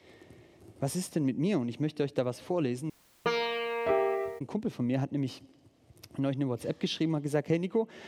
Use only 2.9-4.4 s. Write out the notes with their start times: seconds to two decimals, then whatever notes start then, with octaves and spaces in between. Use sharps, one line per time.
3.26 A#3
3.86 G4 E5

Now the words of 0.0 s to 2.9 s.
Was ist denn mit mir? Und ich möchte euch da was vorlesen.